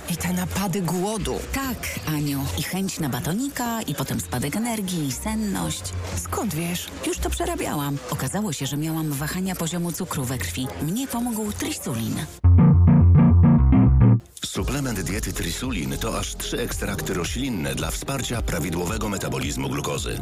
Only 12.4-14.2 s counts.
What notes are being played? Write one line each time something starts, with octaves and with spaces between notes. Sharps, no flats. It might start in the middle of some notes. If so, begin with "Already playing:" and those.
F2
D3 F3 A#3
F2
D3 F3 A#3
F2
D3 F3 A#3
F2
D3 F3 A#3
C2
A#2 G3 C4
C2
A#2 G3 C4